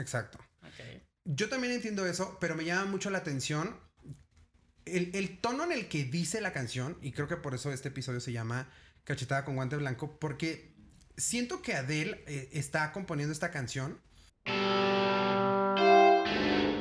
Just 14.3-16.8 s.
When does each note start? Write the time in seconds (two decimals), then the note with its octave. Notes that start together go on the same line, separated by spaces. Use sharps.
14.48 B2 G3 A4
15.78 E4 G4 C5 F5
16.26 G1 D2 G#2 G#3 A3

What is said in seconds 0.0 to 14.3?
Exacto. Yo también entiendo eso, pero me llama mucho la atención el, el tono en el que dice la canción, y creo que por eso este episodio se llama Cachetada con Guante Blanco, porque siento que Adele eh, está componiendo esta canción